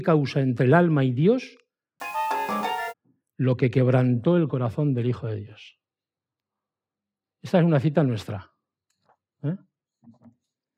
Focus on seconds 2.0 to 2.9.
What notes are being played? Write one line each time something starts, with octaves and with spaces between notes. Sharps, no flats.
F4 G#5
D#5 A5
C#3 F#3 G#3 G#4
D3 F#3 G#3 C5 D6
A4 A#4 F#5 A#5
F5 A6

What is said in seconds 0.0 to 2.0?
causa entre el alma y Dios,